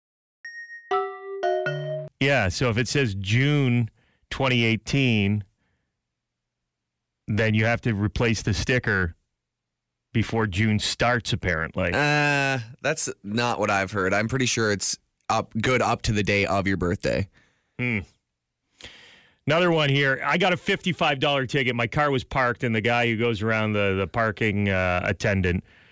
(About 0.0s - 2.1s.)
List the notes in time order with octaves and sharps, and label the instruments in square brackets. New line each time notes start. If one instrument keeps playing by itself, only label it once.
[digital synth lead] A#6
[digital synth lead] G4 [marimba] F#5 E6
[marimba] F#4 F5 [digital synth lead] D#5
[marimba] D3 [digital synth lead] D#5